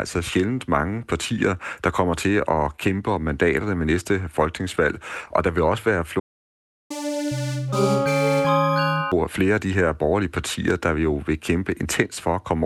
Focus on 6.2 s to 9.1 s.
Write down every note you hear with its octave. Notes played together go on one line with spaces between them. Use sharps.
D4
C3
G3 G#3 C#4 D#6 D7
D3 A4 G6 C7 D7
D#3 G#5 C6 D#6 G#6
F#6 G6 F7